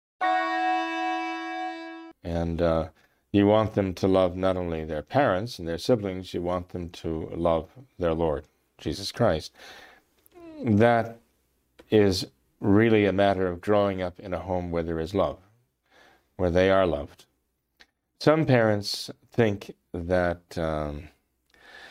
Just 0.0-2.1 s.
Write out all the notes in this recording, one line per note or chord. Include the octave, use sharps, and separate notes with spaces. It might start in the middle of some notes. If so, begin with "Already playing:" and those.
E4 F#5 C#6 A#6